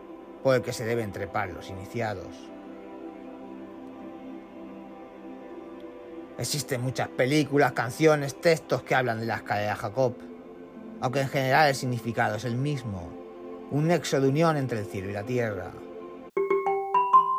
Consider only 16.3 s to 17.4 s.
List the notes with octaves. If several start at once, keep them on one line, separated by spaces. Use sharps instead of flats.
G4
G4
G5
B5
C6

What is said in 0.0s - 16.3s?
por el que se deben trepar los iniciados. Existen muchas películas, canciones, textos que hablan de la escalera Jacob, aunque en general el significado es el mismo, un nexo de unión entre el cielo y la tierra,